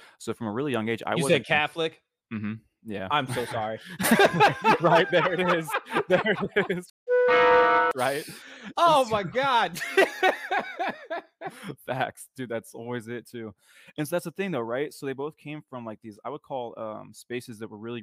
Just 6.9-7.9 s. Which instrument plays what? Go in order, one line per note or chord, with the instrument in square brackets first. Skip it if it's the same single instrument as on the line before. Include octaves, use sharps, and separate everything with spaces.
[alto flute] B4
[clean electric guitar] A#3 D#4 E4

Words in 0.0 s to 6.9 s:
So from a really young age, I was said Catholic. Mm-hmm. Yeah. I'm so sorry. right there it is. There it is.